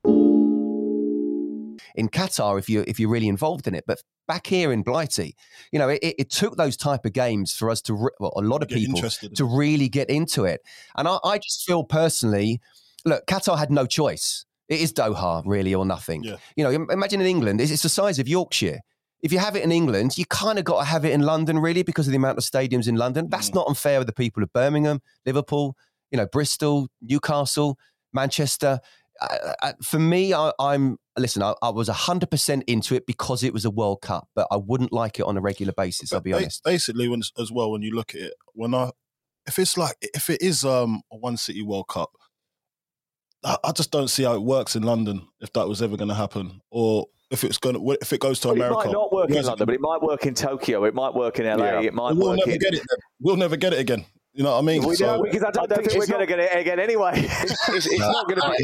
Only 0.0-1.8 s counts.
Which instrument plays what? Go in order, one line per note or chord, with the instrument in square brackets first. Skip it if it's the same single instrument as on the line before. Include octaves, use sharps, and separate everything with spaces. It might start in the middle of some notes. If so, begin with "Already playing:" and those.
[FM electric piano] A3 D4 F4 G#4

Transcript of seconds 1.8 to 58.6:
in Qatar if you if you're really involved in it. But back here in Blighty, you know, it, it took those type of games for us to re- well, a lot of Get people interested. to really get into it. And I, I just feel personally, look, Qatar had no choice. It is Doha, really, or nothing. Yeah. You know, imagine in England, it's, it's the size of Yorkshire. If you have it in England, you kind of got to have it in London, really, because of the amount of stadiums in London. That's Mm. not unfair with the people of Birmingham, Liverpool, you know, Bristol, Newcastle, Manchester. I, I, for me, I, I'm listen. I, I was hundred percent into it because it was a World Cup, but I wouldn't like it on a regular basis. I'll be Ba- honest. Basically, when as well, when you look at it, when I, if it's like if it is um a one city World Cup, I, I just don't see how it works in London if that was ever going to happen, or if it's going to if it goes to Well, America. It might not work in London, but it might work in Tokyo. It might work in LA. Yeah. It might we'll work never in. get it. Then. We'll never get it again. You know what I mean? We So- don't, because I don't, I don't think think we're going to get it again anyway. It's, it's not going to be.